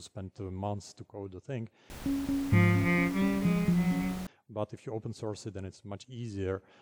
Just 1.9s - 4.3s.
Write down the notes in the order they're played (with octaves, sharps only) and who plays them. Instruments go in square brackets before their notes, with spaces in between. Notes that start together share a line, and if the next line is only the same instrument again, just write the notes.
[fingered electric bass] C#4
C#4
[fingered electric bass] G#2 [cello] F3
[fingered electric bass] C#4
[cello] F3
[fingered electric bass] C#4
[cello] G3
[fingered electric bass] C#4
[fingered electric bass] F3 [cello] G#3
[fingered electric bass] F3
[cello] F#3
[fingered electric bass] C#4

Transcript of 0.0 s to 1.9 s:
spend uh, months to code the thing.